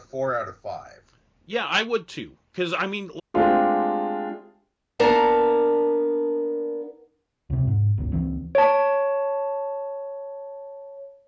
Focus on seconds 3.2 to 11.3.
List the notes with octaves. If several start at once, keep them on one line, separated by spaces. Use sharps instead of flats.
G#3 A3 C4 D4 F4 G4
A#3 B3 D4 A#4 A5
C#2 C3
G#2
G1 C#2
C#2 E3 C4
C#5 A5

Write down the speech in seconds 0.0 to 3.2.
four out of five. yeah, I would too. Because I mean,